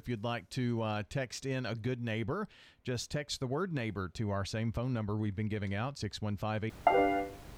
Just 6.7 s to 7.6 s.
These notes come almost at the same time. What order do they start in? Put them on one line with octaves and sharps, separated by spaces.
F5 G4 B4 D4